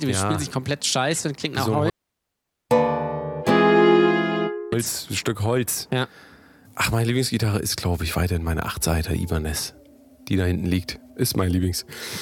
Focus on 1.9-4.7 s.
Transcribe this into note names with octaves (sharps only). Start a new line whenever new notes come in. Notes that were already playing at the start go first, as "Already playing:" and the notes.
D#2 D3 B4
E3 G#3 C4 F4 G#4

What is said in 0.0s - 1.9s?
Die Ja. spielt sich komplett scheiße und klingt nach so ein, Holz.